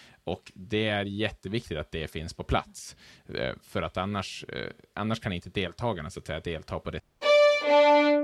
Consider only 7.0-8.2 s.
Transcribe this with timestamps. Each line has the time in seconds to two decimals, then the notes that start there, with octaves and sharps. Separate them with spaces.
7.24 D5
7.67 D4